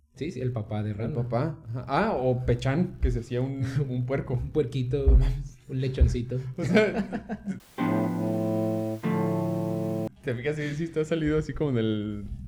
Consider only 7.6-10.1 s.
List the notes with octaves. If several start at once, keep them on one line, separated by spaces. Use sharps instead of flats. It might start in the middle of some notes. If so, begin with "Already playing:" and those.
A2 F3 B3 D4 G4 C5
A2
A2 D3 F3 A3